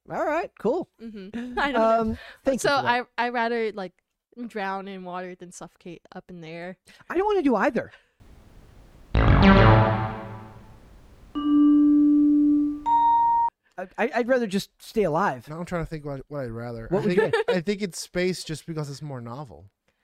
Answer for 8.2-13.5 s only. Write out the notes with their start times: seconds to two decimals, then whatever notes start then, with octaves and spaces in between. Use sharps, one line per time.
9.14 A1
9.27 F#1
9.42 G3
9.56 A2
11.35 D4
12.86 A#5